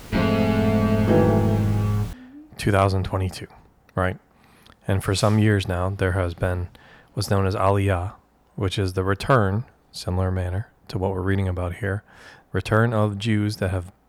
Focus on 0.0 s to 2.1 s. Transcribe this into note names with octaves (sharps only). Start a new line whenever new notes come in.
E1 F2 G#2 F3 A3
D#3 E3 F#3